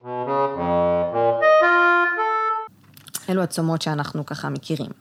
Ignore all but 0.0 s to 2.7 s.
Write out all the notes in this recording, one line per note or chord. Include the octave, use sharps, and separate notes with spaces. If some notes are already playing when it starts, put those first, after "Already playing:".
B2
C#3
F2
A#2
D#5
F4
A4